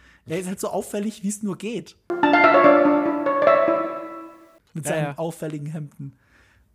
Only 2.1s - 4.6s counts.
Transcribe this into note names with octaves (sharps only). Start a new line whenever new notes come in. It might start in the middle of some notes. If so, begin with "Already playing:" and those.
Already playing: F4
D4 A5
F5
F4 E5
C#5
D4 D5
D4
E4
C#5
D5
C#5 E5
E4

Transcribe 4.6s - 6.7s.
mit seinen ja, ja. auffälligen Hemden.